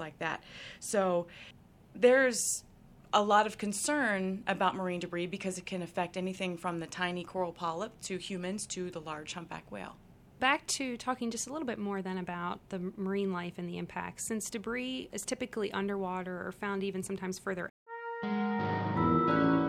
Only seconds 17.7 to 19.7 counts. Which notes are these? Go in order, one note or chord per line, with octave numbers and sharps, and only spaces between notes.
A#4
G#3 F#5
G#2 D#3 F#3
E2 F4 A#4 B5 E6
A1 C#4 D5 F#5 A#5 F#6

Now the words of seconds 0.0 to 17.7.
like that. So there's a lot of concern about marine debris because it can affect anything from the tiny coral polyp to humans to the large humpback whale. Back to talking just a little bit more then about the marine life and the impacts. Since debris is typically underwater or found even sometimes further